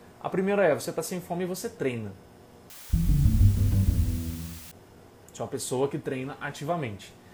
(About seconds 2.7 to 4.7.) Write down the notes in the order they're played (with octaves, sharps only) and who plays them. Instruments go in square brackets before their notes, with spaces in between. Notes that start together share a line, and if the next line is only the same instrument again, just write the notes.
[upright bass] E3
D3
A2
G2
E2
G2
E2